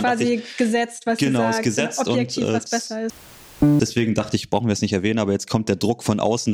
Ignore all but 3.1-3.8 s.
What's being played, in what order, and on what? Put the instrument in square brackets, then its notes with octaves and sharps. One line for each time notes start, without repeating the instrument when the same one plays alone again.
[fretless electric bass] D3 D4